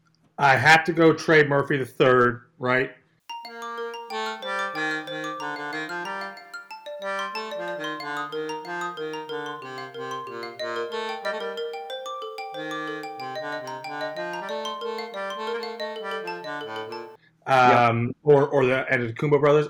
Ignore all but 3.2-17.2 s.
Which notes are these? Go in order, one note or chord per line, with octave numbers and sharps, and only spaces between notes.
A#5
A#3 F5
D6
A#4
A#5
A3 G5
F6
G3 C5
D6
D#3 G5
F6
D#3 C5
D6
D3 A#5
D3 F5
D#3 F5
F3 F6
G3 A#5
F5
F5
F6
A5
D5
G3 D5
C6
A3 A5
D5
F3
D5
D#3
C6
D3 F5
D#6
D#3 A#4
A#5
F3 F5
D#6
D#3 A#4
A#5
D3 A#4
C6
C3 G4
F5
C3 A#4
C6
A#2 G4
F5
A#2 D#5
A#4
A3 A#4
G5
G3 D#5
A3
G3 A#4
A#4
G5
C5
D6
A4
G5
D#3 C5
D6
A4
G5
C3 G5
D3 D#5
D#5
C3
A#5
D3 G5
D#5
F3 D#5
A#5
G3
A3 D5
C6
A3 A#4
F5
G3 D5
C6
A3
A#4
A#3
A3 F5
A3 D#5
A4
G3
A4
F3 A5
D3 D#5
A2 A4
A4
A#2
A5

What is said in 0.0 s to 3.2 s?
I have to go Trey Murphy the third, right?